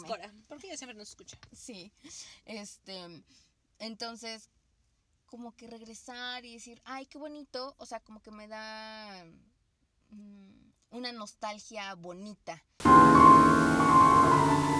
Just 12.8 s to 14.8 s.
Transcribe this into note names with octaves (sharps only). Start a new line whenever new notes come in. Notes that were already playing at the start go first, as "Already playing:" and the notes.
D#2 C#3 E3 C6
C#6
C6
C#6
C6
C#6
C6
F#2 D3 F3 C6
B5
A#5
A5